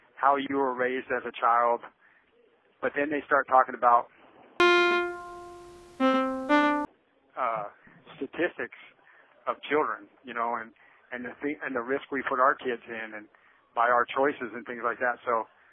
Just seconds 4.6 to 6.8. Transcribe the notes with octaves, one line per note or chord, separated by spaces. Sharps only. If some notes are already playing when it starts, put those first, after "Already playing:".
Already playing: F4
C4
D4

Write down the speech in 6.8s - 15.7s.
uh, statistics of children, you know, and and the thing, and the risk we put our kids in, and by our choices and things like that. So